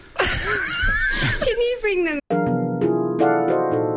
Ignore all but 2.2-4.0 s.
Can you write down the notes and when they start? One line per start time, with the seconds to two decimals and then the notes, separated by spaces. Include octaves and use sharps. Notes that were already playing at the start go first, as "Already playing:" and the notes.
2.30 E3 F#3 D4 G#4 A#4 F5
2.46 C3 F3 B3
2.81 E4 F4 G#4
3.19 E4 A4 D5 F5 F#5
3.48 F#4 C5 D#5
3.71 A#2 D#4 A4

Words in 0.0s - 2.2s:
Can you bring them